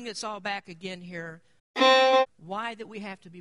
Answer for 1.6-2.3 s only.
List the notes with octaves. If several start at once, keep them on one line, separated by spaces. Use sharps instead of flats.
C4